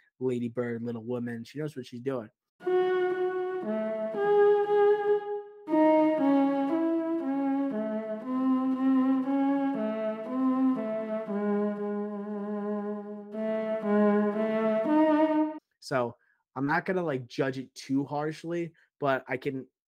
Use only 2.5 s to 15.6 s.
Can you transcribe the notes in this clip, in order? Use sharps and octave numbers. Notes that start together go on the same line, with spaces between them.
F#4
F#4
A3
G#4
G#4
D#4
C#4
E4
C#4
A3
C4
C4
C#4
A3
C4
A3
G#3
G#3
A3
G#3
A3
D#4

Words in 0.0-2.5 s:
Lady Bird, Little Women, she knows what she's doing.